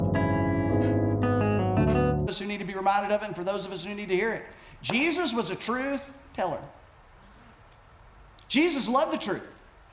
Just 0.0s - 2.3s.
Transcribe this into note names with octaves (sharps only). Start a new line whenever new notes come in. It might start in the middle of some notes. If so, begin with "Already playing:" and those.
Already playing: G#1 F#2 C#3 E3 G#3
C#4 E4
G#1 G#2 G#3 B3
B3
G#3
F#3
D2 D3 F#3 A3
A3
B3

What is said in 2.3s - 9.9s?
us who need to be reminded of it, and for those of us who need to hear it. Jesus was a truth teller. Jesus loved the truth.